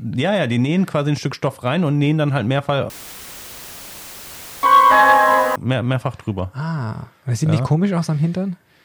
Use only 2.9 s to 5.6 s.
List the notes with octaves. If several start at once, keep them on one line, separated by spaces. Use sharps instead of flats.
B4 C5 B5 C#6
C4 D#5 G#5
B3 B5